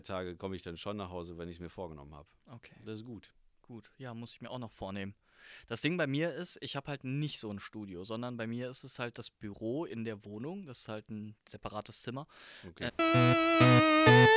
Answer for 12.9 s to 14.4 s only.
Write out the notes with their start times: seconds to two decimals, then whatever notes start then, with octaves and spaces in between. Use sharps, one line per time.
12.99 E4
13.14 B2
13.60 B2 D#4
14.06 B2 A4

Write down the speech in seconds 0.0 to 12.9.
Tage komme ich dann schon nach Hause, wenn ich es mir vorgenommen habe. Okay, Das ist gut. gut. Ja, muss ich mir auch noch vornehmen. Das Ding bei mir ist, ich habe halt nicht so ein Studio, sondern bei mir ist es halt das Büro in der Wohnung. Das ist halt ein separates Zimmer. Okay.